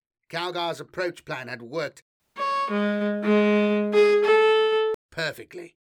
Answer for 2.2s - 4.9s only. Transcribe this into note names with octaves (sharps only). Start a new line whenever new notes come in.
C#5
G#3
G#3
G#4
A4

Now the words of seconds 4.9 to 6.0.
perfectly.